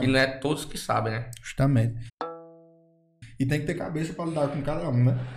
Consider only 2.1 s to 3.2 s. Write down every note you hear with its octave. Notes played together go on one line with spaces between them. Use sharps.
E3